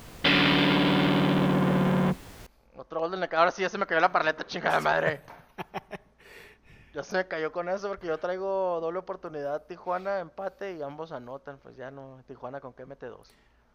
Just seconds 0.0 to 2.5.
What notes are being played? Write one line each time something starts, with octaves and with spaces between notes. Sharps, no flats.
F#2 D3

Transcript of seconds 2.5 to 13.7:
otro gol del Necaxa. Ahora sí ya se me cayó la parleta, chingada madre. ya se me cayó con eso porque yo traigo doble oportunidad Tijuana, empate y ambos anotan. Pues ya no, Tijuana con qué mete dos.